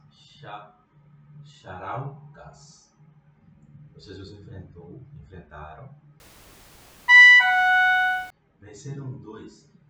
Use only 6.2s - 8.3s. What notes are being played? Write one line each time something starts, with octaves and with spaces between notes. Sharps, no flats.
B5
F#5